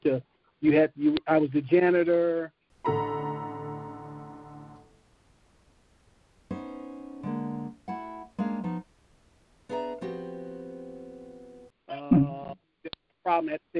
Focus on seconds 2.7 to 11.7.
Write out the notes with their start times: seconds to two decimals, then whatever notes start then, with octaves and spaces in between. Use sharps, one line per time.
2.84 A1 D3 A4 A#5 B5
6.51 B3 C#4 D#4 C5
7.23 D3 G#3 A#3
7.88 A3 E4 F#4 F#5
8.38 G#3 A#3 C#4 D4 F5
8.64 F3 B3 D#4 F#4
9.69 B3 D4 G#4 E5 F5 A#5
10.01 F3 B3 C4 F#4 G4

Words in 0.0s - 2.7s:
to, you had you. I was the janitor.